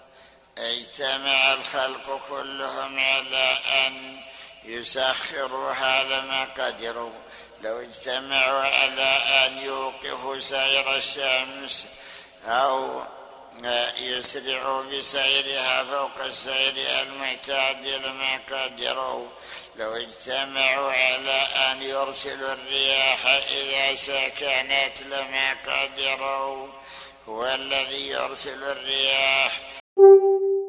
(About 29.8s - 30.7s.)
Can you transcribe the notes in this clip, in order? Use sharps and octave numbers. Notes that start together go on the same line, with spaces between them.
G4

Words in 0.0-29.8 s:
اجتمع الخلق كلهم على أن يسخروا هذا ما قدروا. لو اجتمعوا على أن يوقفوا سير الشمس أو يسرعوا بسيرها فوق السير المعتاد لما قدروا لو اجتمعوا على أن يرسلوا الرياح اذا سكنت لما قدروا هو الذي يرسل الرياح